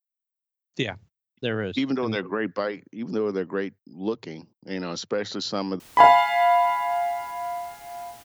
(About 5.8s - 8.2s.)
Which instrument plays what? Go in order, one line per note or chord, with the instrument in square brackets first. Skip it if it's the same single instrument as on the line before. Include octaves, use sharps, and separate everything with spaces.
[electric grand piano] F5 G#5 B5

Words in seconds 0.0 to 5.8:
Yeah, There is. even though they're great bike, even though they're great looking, you know, especially some of